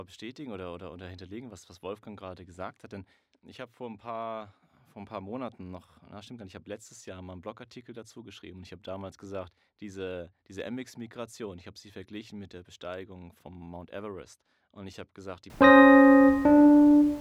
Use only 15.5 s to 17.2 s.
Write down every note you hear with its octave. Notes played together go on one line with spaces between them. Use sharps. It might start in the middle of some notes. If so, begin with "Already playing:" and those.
C#4 C5 D#6 A#6
D4